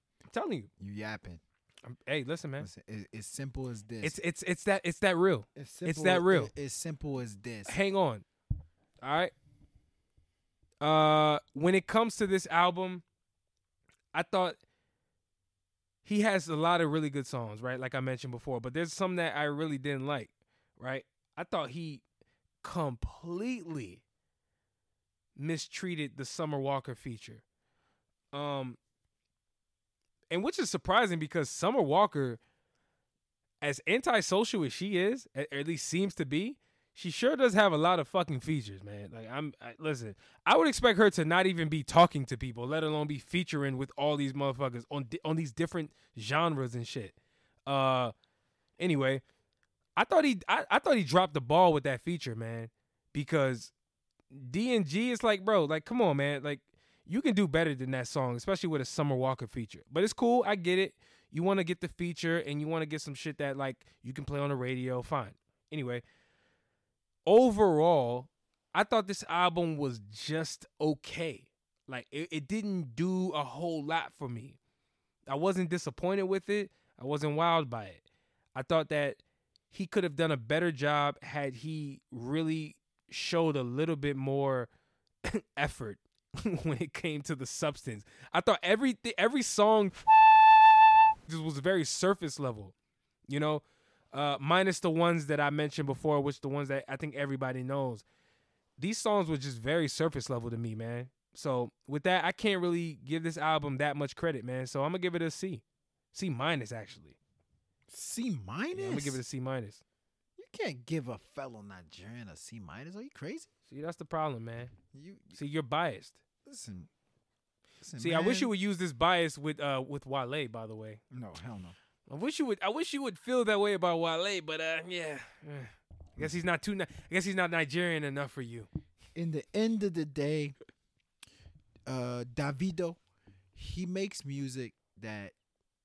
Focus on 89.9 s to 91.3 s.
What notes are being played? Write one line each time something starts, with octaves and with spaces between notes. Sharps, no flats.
A5